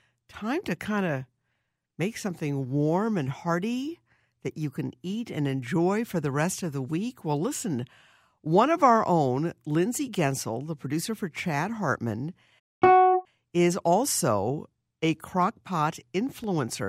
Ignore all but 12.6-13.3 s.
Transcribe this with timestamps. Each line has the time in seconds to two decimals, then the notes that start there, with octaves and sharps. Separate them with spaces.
12.83 F#4